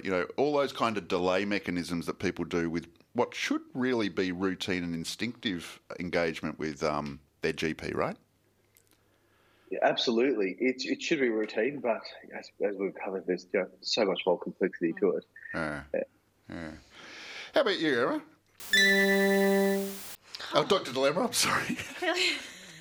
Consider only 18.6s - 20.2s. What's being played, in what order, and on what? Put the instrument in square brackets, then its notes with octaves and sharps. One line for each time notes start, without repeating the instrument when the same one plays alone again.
[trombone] G3 [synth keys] A6 B6